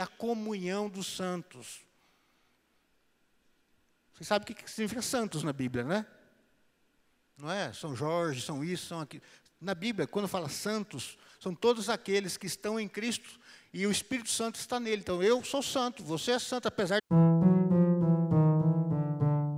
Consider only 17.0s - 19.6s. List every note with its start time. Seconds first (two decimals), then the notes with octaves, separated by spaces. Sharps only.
17.11 E3
17.42 F#3
17.71 F3
18.02 E3
18.31 D#3
18.60 E3
18.91 D3
19.20 D3